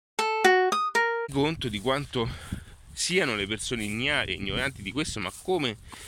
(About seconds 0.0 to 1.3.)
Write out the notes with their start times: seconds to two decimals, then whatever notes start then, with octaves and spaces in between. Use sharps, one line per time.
0.19 A4
0.44 F#4
0.72 D#6
0.95 A#4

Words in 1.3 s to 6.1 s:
conto di quanto siano le persone ignare, ignoranti di questo, ma come